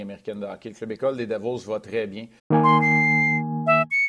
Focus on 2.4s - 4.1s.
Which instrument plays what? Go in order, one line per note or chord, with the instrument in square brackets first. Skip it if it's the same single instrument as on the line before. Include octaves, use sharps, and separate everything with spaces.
[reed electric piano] D#3 A#3 G#5
[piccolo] C6
C7
E5
C#7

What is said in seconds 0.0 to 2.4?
américaine de hockey. Le club école des Devils va très bien.